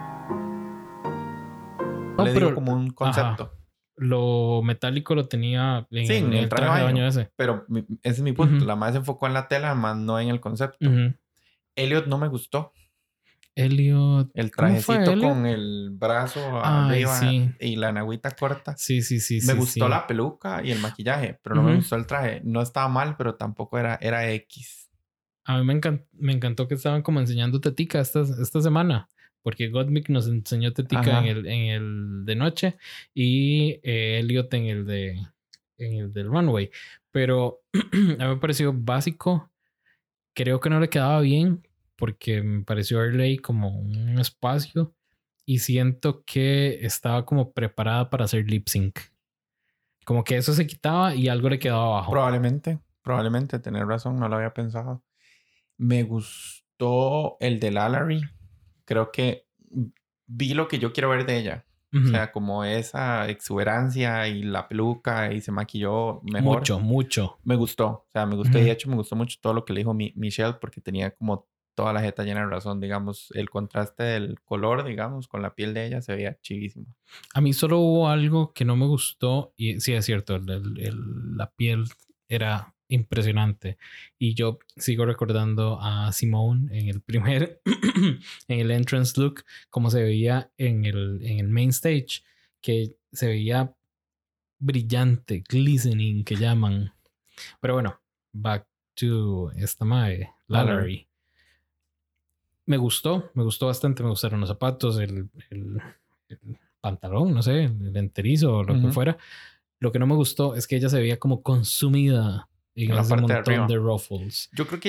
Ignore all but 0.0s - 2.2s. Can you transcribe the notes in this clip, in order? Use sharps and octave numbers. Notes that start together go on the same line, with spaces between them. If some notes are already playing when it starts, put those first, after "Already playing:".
Already playing: C2 C3 D#3 G#5
G#2 F3 G#3
G2 D#3 G3 A#3 A#4 A#5
G2 D3 F3 A#3 C5 C6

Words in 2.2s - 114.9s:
No, le pero- dio como un concepto. Lo metálico lo tenía en, Sí, en el traje traje de baño ese. Pero ese es mi punto. Ujú. La se enfocó en la tela, más no en el concepto. Ujú. Elliot no me gustó. Elliot. El ¿Cómo fue, trajecito Elliot? con el brazo Ay, arriba sí. y la nagüita corta. Sí, sí, sí. me sí, gustó sí. la peluca y el maquillaje, pero no me gustó el traje. No estaba mal, pero tampoco era, era X. A mí me, me encantó que estaban como enseñando tetica esta, esta semana. Porque Gottmik nos enseñó tetica en el, en el de noche y eh, Elliot en el de en el del runway. Pero a mí me pareció básico. Creo que no le quedaba bien porque me pareció verle como un espacio y siento que estaba como preparada para hacer lip sync. Como que eso se quitaba y algo le quedaba abajo. Probablemente, probablemente, tener razón, no lo había pensado. Me gustó el de Lallery. Creo que vi lo que yo quiero ver de ella. Ujú. O sea, como esa exuberancia y la peluca y se maquilló mejor. mucho, mucho. Me gustó. O sea, me gustó. Y Ujú. de hecho me gustó mucho todo lo que le dijo mi- Michelle porque tenía como toda la jeta llena de razón. Digamos, el contraste del color, digamos, con la piel de ella se veía chivísimo. A mí solo hubo algo que no me gustó y sí es cierto, el- el- la piel era impresionante y yo sigo recordando a Simone en el primer, en el entrance look, como se veía en el, en el main stage, que se veía brillante, glistening que llaman. Pero bueno, back to esta mae, Lallery. Me gustó, me gustó bastante, me gustaron los zapatos, el, el- el pantalón, no sé, el enterizo o lo que fuera. Lo que no me gustó es que ella se veía como consumida en En la parte de montón arriba. de ruffles. Yo creo que